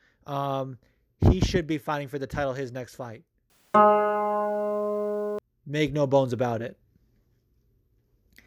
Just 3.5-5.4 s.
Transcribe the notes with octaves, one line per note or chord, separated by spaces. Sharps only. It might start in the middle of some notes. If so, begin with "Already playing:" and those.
G#3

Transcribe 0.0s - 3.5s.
um, he should be fighting for the title his next fight.